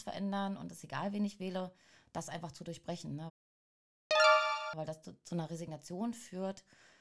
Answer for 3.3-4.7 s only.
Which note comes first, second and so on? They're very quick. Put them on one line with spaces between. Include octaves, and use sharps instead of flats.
D#5 A5 F6 D6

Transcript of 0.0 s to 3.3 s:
verändern und es ist egal, wen ich wähle, das einfach zu durchbrechen, ne?